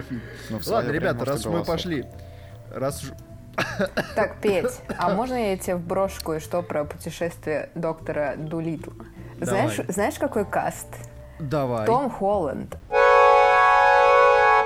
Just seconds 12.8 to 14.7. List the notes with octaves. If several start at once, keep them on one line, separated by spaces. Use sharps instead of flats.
A4 B4 C#5 F#5 G#5